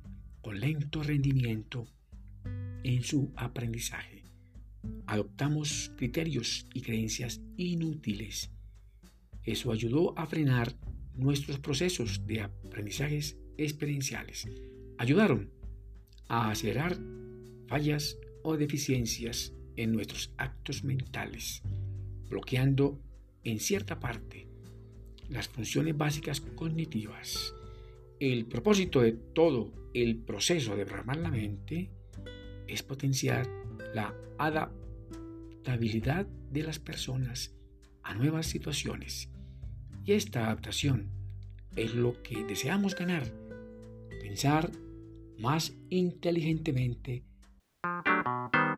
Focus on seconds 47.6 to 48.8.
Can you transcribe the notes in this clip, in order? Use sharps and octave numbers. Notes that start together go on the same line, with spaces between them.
F3
F#3 A3 D4 G4
B2
D#3 G3 B3 C5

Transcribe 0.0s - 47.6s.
con lento rendimiento en su aprendizaje. Adoptamos criterios y creencias inútiles. Eso ayudó a frenar nuestros procesos de aprendizajes experienciales. Ayudaron a acelerar fallas o deficiencias en nuestros actos mentales, bloqueando en cierta parte las funciones básicas cognitivas. El propósito de todo el proceso de programar la mente es potenciar la adaptabilidad de las personas a nuevas situaciones. Y esta adaptación es lo que deseamos ganar. Pensar más inteligentemente